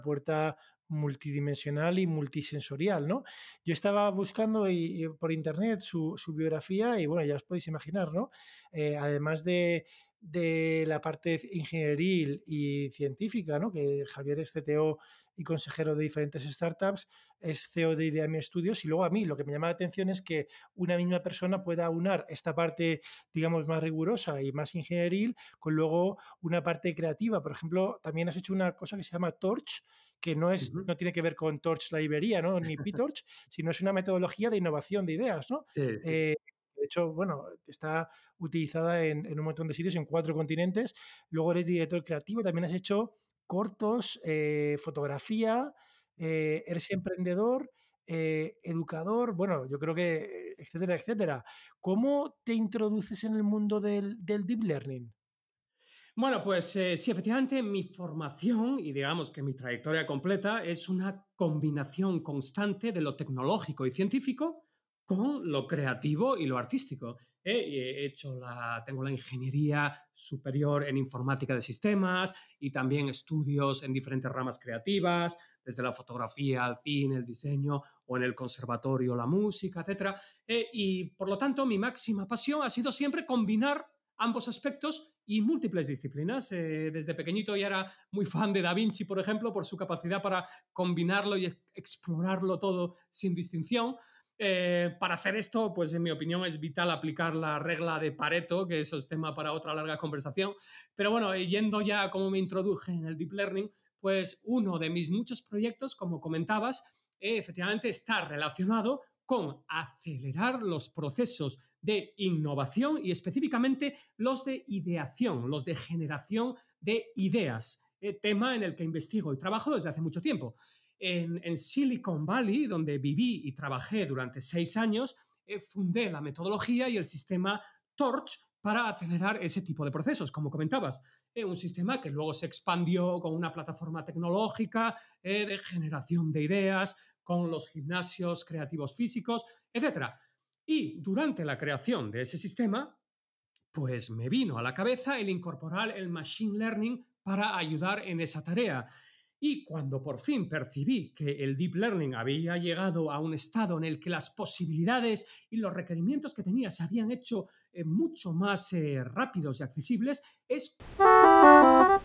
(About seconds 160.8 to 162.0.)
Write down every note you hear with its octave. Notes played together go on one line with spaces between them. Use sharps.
G4
F#4 A4
E4 G4
D4 F#4
C4 E4
F#4
G4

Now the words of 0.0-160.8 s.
puerta multidimensional y multisensorial, ¿no? Yo estaba buscando por internet su, biografía y bueno, ya os podéis imaginar, ¿no? Eh, además de, de la parte ingenieril y científica, ¿no? que Javier es CTO y consejero de diferentes startups, es CEO de Ideami Studios y luego a mí lo que me llama la atención es que una misma persona pueda aunar esta parte, digamos, más rigurosa y más ingenieril con luego una parte creativa. Por ejemplo, también has hecho una cosa que se llama Torch, que no, es, no tiene que ver con Torch la librería, ¿no? ni PyTorch, sino es una metodología de innovación de ideas. ¿no? Eh, de hecho, bueno, está utilizada en, un montón de sitios, en cuatro continentes. Luego eres director creativo, también has hecho cortos, eh, fotografía, eh, eres emprendedor, eh, educador, bueno, yo creo que, etcétera, etcétera. ¿Cómo te introduces en el mundo del, deep learning? Bueno, pues sí, efectivamente mi formación y digamos que mi trayectoria completa es una combinación constante de lo tecnológico y científico con lo creativo y lo artístico. ¿eh? He hecho la, tengo la ingeniería superior en informática de sistemas y también estudios en diferentes ramas creativas, desde la fotografía al cine, el diseño o en el conservatorio la música, etc. ¿eh? y por lo tanto mi máxima pasión ha sido siempre combinar ambos aspectos y múltiples disciplinas. Eh, desde pequeñito ya era muy fan de Da Vinci, por ejemplo, por su capacidad para combinarlo y explorarlo todo sin distinción. Eh, para hacer esto, pues en mi opinión es vital aplicar la regla de Pareto, que eso es tema para otra larga conversación. Pero bueno, yendo ya a cómo me introduje en el Deep Learning, pues uno de mis muchos proyectos, como comentabas, eh, efectivamente está relacionado con acelerar los procesos de innovación y específicamente los de ideación, los de generación de ideas, eh, tema en el que investigo y trabajo desde hace mucho tiempo en, Silicon Valley, donde viví y trabajé durante seis años, eh, fundé la metodología y el sistema Torch para acelerar ese tipo de procesos, como comentabas. Eh, un sistema que luego se expandió con una plataforma tecnológica eh, de generación de ideas, con los gimnasios creativos físicos, etc. Y durante la creación de ese sistema, pues me vino a la cabeza el incorporar el Machine Learning para ayudar en esa tarea. Y cuando por fin percibí que el deep learning había llegado a un estado en el que las posibilidades y los requerimientos que tenía se habían hecho eh, mucho más eh, rápidos y accesibles, es